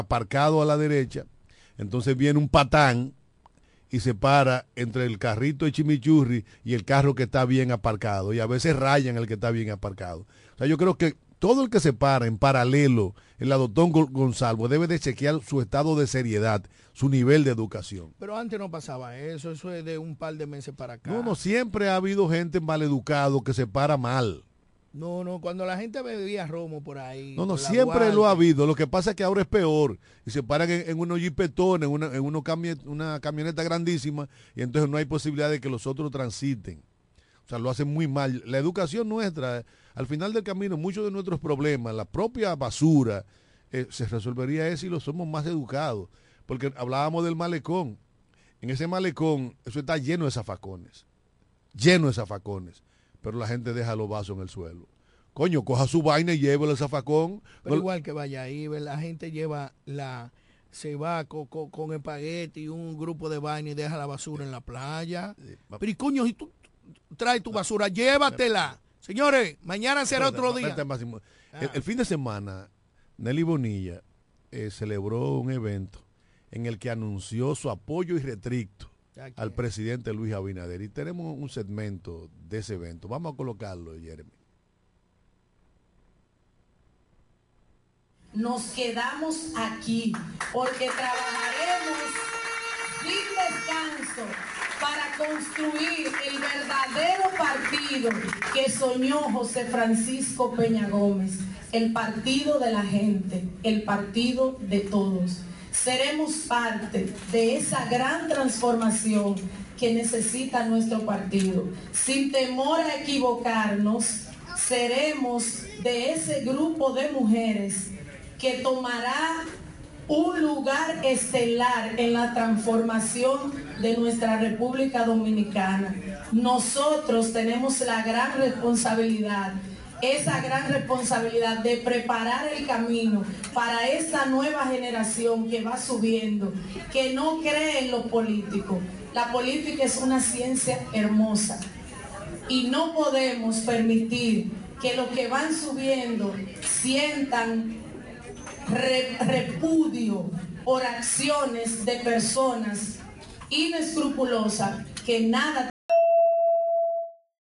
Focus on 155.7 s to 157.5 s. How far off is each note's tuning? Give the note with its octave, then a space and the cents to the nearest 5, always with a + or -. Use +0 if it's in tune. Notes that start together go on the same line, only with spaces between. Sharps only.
E5 +30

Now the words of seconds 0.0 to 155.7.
aparcado a la derecha, entonces viene un patán y se para entre el carrito de chimichurri y el carro que está bien aparcado y a veces rayan el que está bien aparcado. O sea, yo creo que todo el que se para en paralelo en la doctor Gon- Gonzalvo debe de chequear su estado de seriedad, su nivel de educación. Pero antes no pasaba eso, eso es de un par de meses para acá. No, no, siempre ha habido gente maleducado que se para mal. No, no, cuando la gente bebía romo por ahí. No, no, siempre lo ha habido. Lo que pasa es que ahora es peor. Y se paran en, en unos jipetones, en una, en camie- una camioneta grandísima, y entonces no hay posibilidad de que los otros transiten. O sea, lo hacen muy mal. La educación nuestra, al final del camino, muchos de nuestros problemas, la propia basura, eh, se resolvería eso si lo somos más educados. Porque hablábamos del malecón. En ese malecón, eso está lleno de zafacones. Lleno de zafacones. Pero la gente deja los vasos en el suelo. Coño, coja su vaina y llévelo al zafacón. Pero No- igual que vaya ahí, la gente lleva la se va co- co- con, espagueti y un grupo de vaina y deja la basura en la playa. Pero y coño, si tú traes tu basura, llévatela. Señores, mañana será otro día. Ah. El, el fin de semana, Nelly Bonilla eh, celebró un evento en el que anunció su apoyo irrestricto ¿A al presidente Luis Abinader. Y tenemos un segmento de ese evento. Vamos a colocarlo, Jeremy. nos quedamos aquí porque trabajaremos sin descanso para construir el verdadero partido que soñó José Francisco Peña Gómez, el partido de la gente, el partido de todos. Seremos parte de esa gran transformación que necesita nuestro partido. Sin temor a equivocarnos, seremos de ese grupo de mujeres que tomará un lugar estelar en la transformación de nuestra República Dominicana. Nosotros tenemos la gran responsabilidad, esa gran responsabilidad de preparar el camino para esa nueva generación que va subiendo, que no cree en lo político. La política es una ciencia hermosa y no podemos permitir que los que van subiendo sientan re- repudio por acciones de personas inescrupulosas que nada